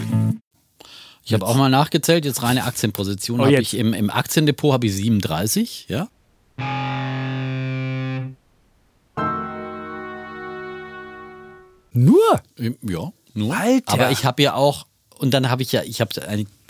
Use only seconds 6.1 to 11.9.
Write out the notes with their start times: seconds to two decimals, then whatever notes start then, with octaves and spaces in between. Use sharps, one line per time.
6.59 C3 G#5
9.17 F2 D#3 A3 F#4 C6 E6 G6